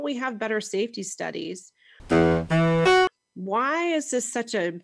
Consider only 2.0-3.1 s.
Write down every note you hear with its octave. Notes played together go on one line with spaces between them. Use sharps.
E2
E3
F#4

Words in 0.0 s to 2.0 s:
we have better safety studies?